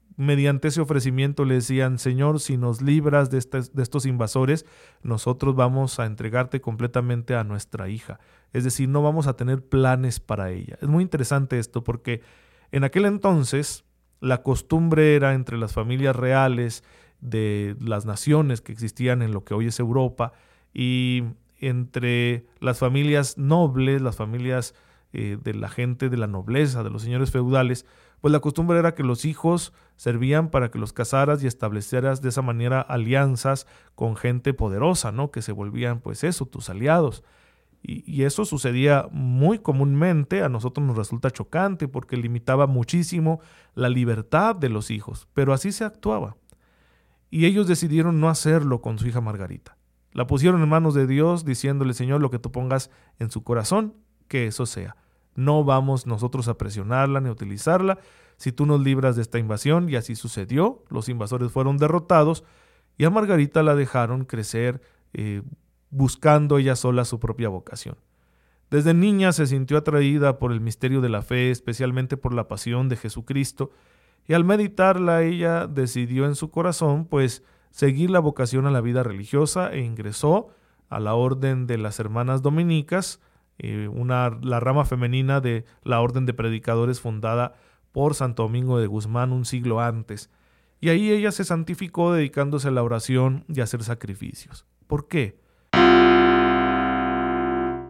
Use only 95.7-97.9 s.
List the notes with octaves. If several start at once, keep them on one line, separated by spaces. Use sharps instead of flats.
C2 F4